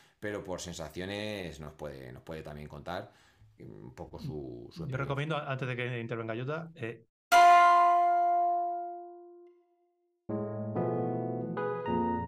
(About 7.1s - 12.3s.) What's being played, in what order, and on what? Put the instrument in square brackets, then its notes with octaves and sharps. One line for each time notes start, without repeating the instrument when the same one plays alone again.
[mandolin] F4 B5 C6
[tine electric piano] A2 G#3
B2 E3 F3 A3 B3
G#4 B4
F2 A#2 A#5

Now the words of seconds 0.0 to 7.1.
pero por sensaciones nos puede, nos puede también contar un poco su... Yo recomiendo, antes de que intervenga Jota,